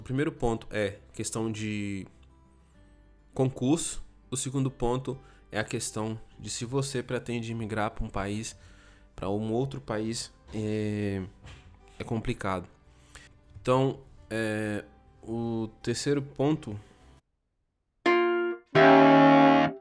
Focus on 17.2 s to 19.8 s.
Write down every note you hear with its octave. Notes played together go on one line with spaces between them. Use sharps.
A#3 F4
D#2 C#4 G4 E5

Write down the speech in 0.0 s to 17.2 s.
O primeiro ponto é questão de concurso. O segundo ponto é a questão de se você pretende migrar para um país, para um outro país, é, é complicado. Então, é, o terceiro ponto